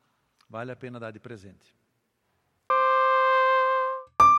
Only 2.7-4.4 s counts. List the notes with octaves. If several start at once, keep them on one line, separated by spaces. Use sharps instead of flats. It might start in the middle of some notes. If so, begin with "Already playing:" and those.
Already playing: C5 D6
D6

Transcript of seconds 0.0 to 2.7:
Vale a pena dar de presente.